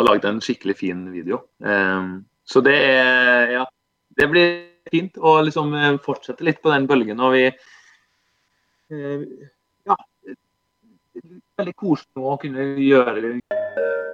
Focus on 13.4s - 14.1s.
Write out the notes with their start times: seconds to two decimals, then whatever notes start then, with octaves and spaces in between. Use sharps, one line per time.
13.51 D#5
13.77 A#4 C#5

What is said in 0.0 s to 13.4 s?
lagd en skikkelig fin video. Um, så det er Ja, det blir fint å liksom eh, fortsette litt på den bølgen. Og vi uh, Ja. Veldig koselig å kunne gjøre,